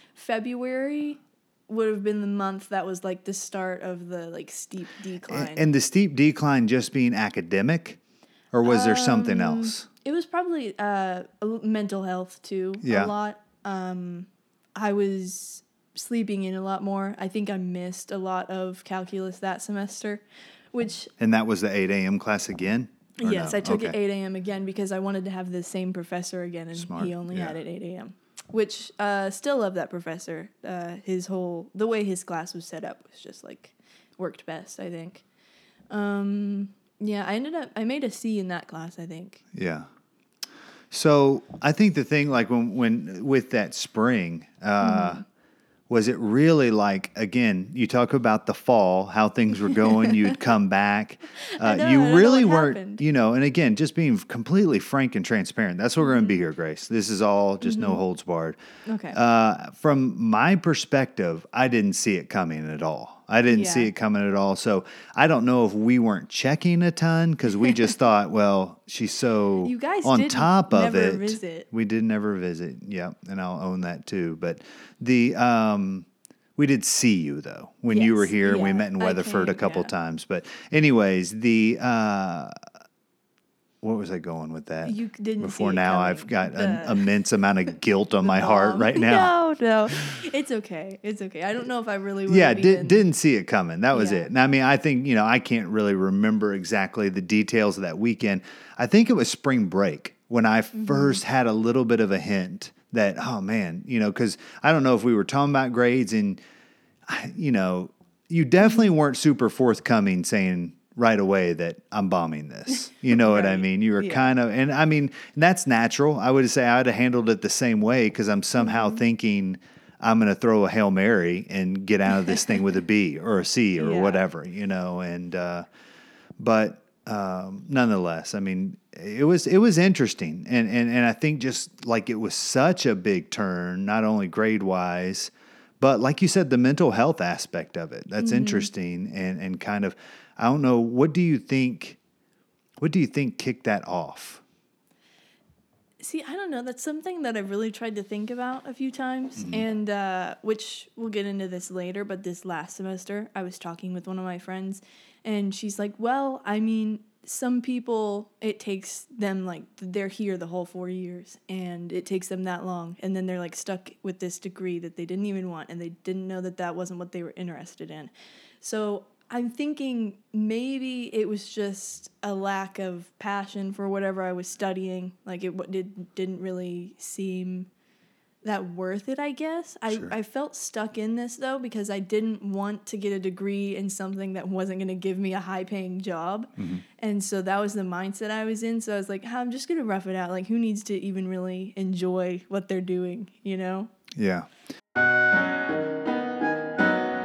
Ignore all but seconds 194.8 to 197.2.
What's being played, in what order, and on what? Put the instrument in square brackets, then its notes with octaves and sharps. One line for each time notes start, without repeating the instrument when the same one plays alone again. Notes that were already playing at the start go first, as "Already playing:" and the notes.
[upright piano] B2 [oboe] F#5
[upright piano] F#3 C#4
D#3
B3 D#4
[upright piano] D#3 [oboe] G#5
[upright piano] F#3 B3 D#4 [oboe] F#5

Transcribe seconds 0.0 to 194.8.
February would have been the month that was like the start of the like steep decline. and, and the steep decline just being academic, or was there something Um, else? it was probably uh mental health too Yeah. a lot. Um I was sleeping in a lot more. I think I missed a lot of calculus that semester, which And that was the eight a.m. class again. Yes, no? I took it 8 a.m. again because I wanted to have the same professor again, and Smart, he only had yeah. it 8 a.m. Which uh, still love that professor. Uh, his whole the way his class was set up was just like worked best. I think. Um, yeah, I ended up I made a C in that class. I think. Yeah. So I think the thing, like when when with that spring, uh, Mm-hmm. Was it really like again? You talk about the fall, how things were going. you'd come back. Uh, know, you I don't know really weren't, happened. you know. And again, just being completely frank and transparent. That's what we're going to be here, Grace. This is all just no holds barred. Mm-hmm. Okay. Uh, from my perspective, I didn't see it coming at all. I didn't see it coming at all. So I don't know if we weren't checking a ton because we just thought, well, she's so You guys on top of never it. visit. We did never visit. Yeah, and I'll own that too. But the um, we did see you though when you were here. and We met in Weatherford a couple yeah. times. But anyways, the uh, what was I going with that? You didn't Before now. I've got an immense amount of guilt on my heart Um, right now. No, no, it's okay. It's okay. I don't know if I really. Would yeah did, didn't see it coming that was Yeah. it and i mean i think you know i can't really remember exactly the details of that weekend i think it was spring break when i Mm-hmm. first had a little bit of a hint that oh man you know because i don't know if we were talking about grades and you know you definitely weren't super forthcoming saying right away that i'm bombing this you know what i mean you were Yeah. kind of and i mean that's natural i would say i'd have handled it the same way because i'm somehow Mm-hmm. thinking i'm going to throw a hail mary and get out of this thing with a b or a c or Yeah. whatever you know and uh but um, nonetheless, I mean, it was it was interesting, and and and I think just like it was such a big turn, not only grade wise, but like you said, the mental health aspect of it. That's interesting, and and kind of, I don't know, what do you think? What do you think kicked that off? See, I don't know. That's something that I've really tried to think about a few times, Mm-hmm. and uh, which we'll get into this later. But this last semester, I was talking with one of my friends, and she's like, "Well, I mean, some people it takes them like they're here the whole four years, and it takes them that long, and then they're like stuck with this degree that they didn't even want, and they didn't know that that wasn't what they were interested in. So I'm thinking maybe it was just a lack of passion for whatever I was studying. Like it did didn't really seem that worth it. I guess I I felt stuck in this though because I didn't want to get a degree in something that wasn't going to give me a high paying job, and so that was the mindset I was in. So I was like, "Ah, I'm just gonna rough it out. Like who needs to even really enjoy what they're doing? You know? Yeah.